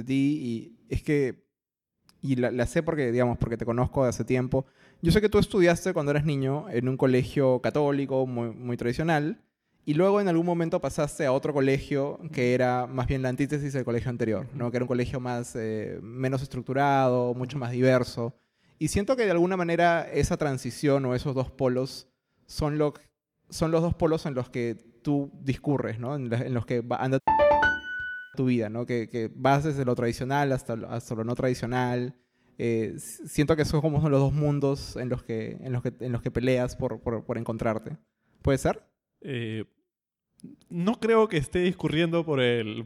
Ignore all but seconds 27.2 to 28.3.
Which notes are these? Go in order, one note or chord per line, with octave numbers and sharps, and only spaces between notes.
A5
D5
A5
F#6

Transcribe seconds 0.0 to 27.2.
ti y es que, y la, la sé porque, digamos, porque te conozco de hace tiempo, yo sé que tú estudiaste cuando eras niño en un colegio católico muy, tradicional y luego en algún momento pasaste a otro colegio que era más bien la antítesis del colegio anterior, ¿no? que era un colegio más, eh, menos estructurado, mucho más diverso. Y siento que de alguna manera esa transición o esos dos polos son, lo, son los dos polos en los que tú discurres, ¿no? en, los que anda